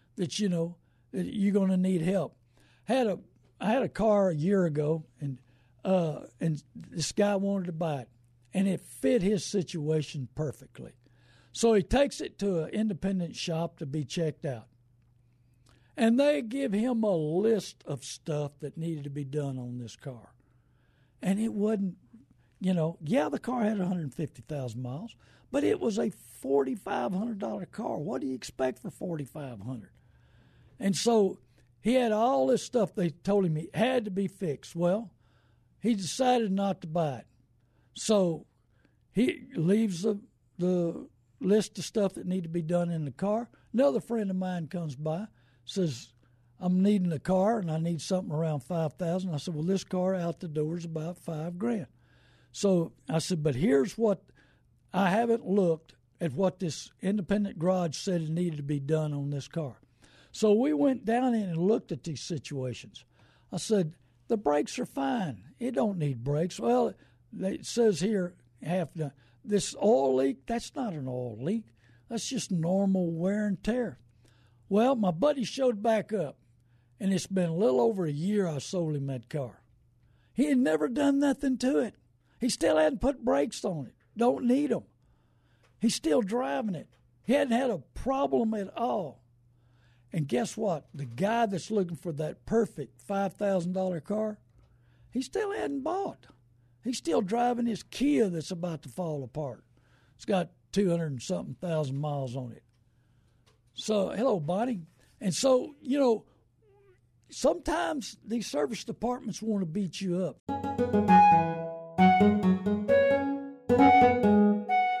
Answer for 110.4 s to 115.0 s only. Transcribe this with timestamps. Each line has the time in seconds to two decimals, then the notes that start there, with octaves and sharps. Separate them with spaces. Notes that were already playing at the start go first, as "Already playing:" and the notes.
110.49 C#4
110.64 C#4
110.78 B3
110.93 G#3
111.08 F#3 G#5
111.31 E3
111.98 F#3 F#5
112.20 G#3
112.43 F#3
112.66 G#3
112.88 B3 C#5
113.10 C#4
113.69 B3
113.78 C#4 F#5
114.01 B3
114.23 G#3
114.69 F#5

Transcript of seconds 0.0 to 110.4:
that you know that you're going to need help. Had a I had a car a year ago, and uh, and this guy wanted to buy it, and it fit his situation perfectly. So he takes it to an independent shop to be checked out. And they give him a list of stuff that needed to be done on this car. And it wasn't, you know, yeah, the car had 150,000 miles, but it was a $4,500 car. What do you expect for 4500 And so he had all this stuff they told him he had to be fixed. Well, he decided not to buy it. So he leaves the, the list of stuff that need to be done in the car. Another friend of mine comes by, says, I'm needing a car and I need something around five thousand. I said, Well, this car out the door is about five grand. So I said, But here's what I haven't looked at what this independent garage said it needed to be done on this car. So we went down in and looked at these situations. I said, The brakes are fine. It don't need brakes. Well, it says here half done. This oil leak, that's not an oil leak. That's just normal wear and tear. Well, my buddy showed back up, and it's been a little over a year I sold him that car. He had never done nothing to it. He still hadn't put brakes on it. Don't need them. He's still driving it. He hadn't had a problem at all. And guess what? The guy that's looking for that perfect $5,000 car, he still hadn't bought. He's still driving his Kia that's about to fall apart. It's got 200 and something thousand miles on it. So, hello, Bonnie. And so, you know, sometimes these service departments want to beat you up.